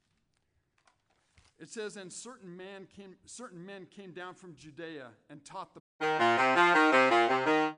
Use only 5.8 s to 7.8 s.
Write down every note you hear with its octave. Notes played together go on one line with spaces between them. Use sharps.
D#3
A#2
C3
F3
D#3
C3
A#2
C3
D#3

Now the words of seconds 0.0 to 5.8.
It says, And certain, man came, certain men came down from Judea and taught the